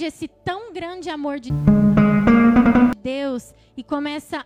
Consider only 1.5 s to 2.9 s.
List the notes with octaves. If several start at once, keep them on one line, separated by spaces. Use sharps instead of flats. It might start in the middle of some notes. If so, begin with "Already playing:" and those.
Already playing: D3
G#3
G#3
A#3
B3
A#3
B3